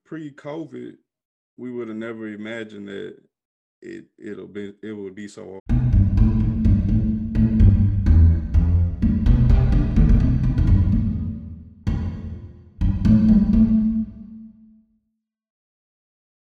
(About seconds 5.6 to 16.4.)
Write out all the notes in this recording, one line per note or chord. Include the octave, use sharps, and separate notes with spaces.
B2
G2
A2
A2
G2
A2
A2
G2
E2
F2
G2
B2
C3
D3
D3
B2
C3
B2
F2
G2
E2
F2
G2
A2
G3
A3